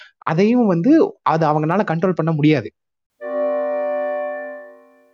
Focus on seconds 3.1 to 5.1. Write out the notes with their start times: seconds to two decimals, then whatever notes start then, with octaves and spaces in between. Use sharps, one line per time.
3.21 C4 F#4 A#4 D5